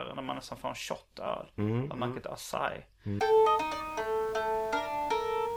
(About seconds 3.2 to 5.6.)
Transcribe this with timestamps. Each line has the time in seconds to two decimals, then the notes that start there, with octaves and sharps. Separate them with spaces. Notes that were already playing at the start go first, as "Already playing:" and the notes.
3.21 A4 G5
3.46 D#5
3.59 D#4
3.71 D5
3.97 A3
4.35 A3
4.72 D4 A#4
5.10 A4 A#4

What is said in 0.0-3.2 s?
där man nästan får en shot öl. Mm. Av märket Asahi.